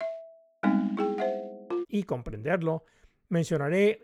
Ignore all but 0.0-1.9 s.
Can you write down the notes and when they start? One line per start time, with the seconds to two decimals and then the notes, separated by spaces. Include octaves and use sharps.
0.01 E5
0.63 G3 G#3 B3 C4 D#4
0.97 E4 G#4 G5
1.18 C5 E5 F#5
1.70 F4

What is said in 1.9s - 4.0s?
y comprenderlo, mencionaré